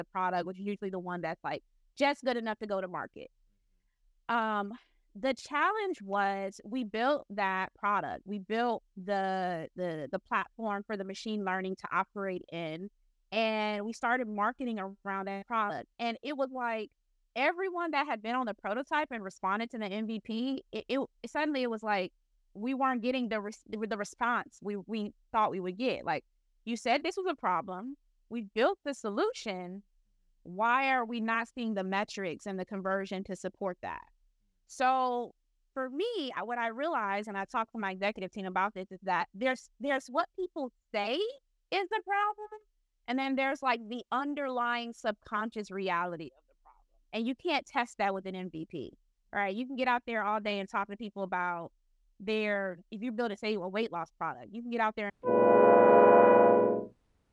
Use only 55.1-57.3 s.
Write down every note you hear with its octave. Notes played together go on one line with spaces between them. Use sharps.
B1 A#2 C#3 G#3 B4